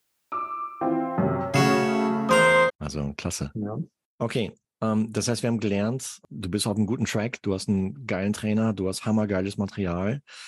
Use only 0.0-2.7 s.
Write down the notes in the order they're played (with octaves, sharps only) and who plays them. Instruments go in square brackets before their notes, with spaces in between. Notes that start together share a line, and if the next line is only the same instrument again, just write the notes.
[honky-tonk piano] D6 E6
E3 C4 F4
F#2 C3
[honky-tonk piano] C#3 F#3 E7 [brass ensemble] A3 [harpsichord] C#4 F#4 G#4
[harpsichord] E2 A#4 A#5 [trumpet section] C5 [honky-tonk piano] D#6